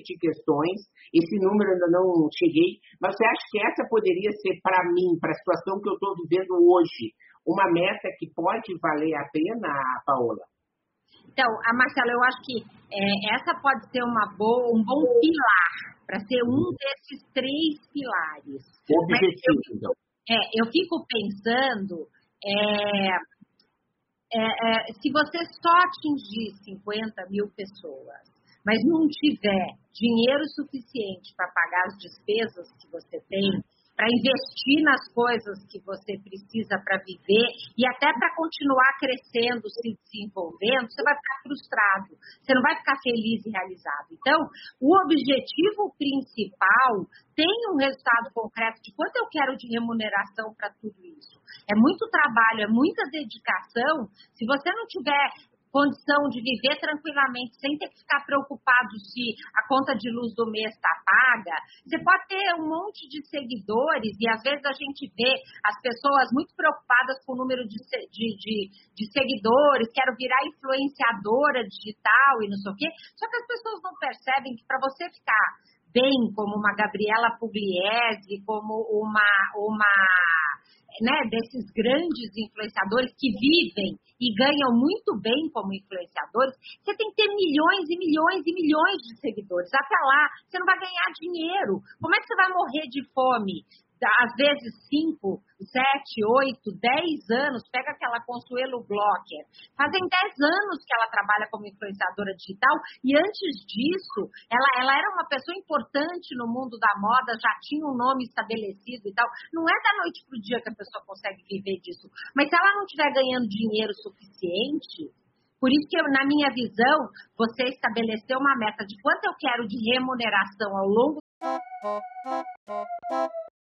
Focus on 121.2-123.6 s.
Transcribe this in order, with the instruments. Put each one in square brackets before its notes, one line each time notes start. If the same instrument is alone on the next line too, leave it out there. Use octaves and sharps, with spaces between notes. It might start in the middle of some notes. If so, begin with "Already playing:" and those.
[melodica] C4 E4 [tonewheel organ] F#5
[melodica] G#3
C4
E4
[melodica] G#3 [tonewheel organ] F5
[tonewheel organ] F5
[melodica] C4 E4 [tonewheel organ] E5